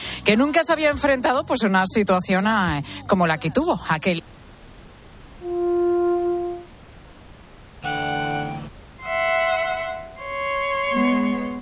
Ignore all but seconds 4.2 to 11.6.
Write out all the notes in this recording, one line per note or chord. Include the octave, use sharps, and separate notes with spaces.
F4
D2 D3 E3 F#5 G5
E5 F#5 C6
C#5 C6
G#3 B3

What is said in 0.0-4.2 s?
que nunca se había enfrentado pues a una situación eh, como la que tuvo aquel